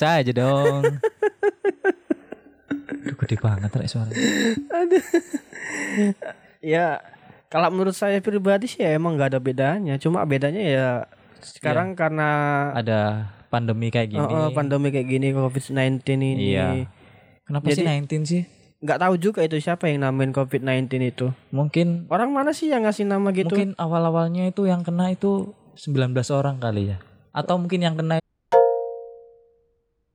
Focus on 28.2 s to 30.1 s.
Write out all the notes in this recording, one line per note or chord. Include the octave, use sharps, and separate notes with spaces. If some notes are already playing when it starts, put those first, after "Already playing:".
A#4 C5 F5 A#5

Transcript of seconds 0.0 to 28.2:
saja dong. Aduh gede banget rek suara. Ya kalau menurut saya pribadi sih ya emang nggak ada bedanya. Cuma bedanya ya sekarang karena Ada pandemi kayak gini. Oh, oh, pandemi kayak gini COVID-19 ini. Iya. Kenapa sih 19 sih? nggak tahu juga itu siapa yang namain COVID-19 itu. Mungkin Orang mana sih yang ngasih nama gitu? mungkin awal-awalnya itu yang kena itu 19 orang kali ya. Atau mungkin yang kena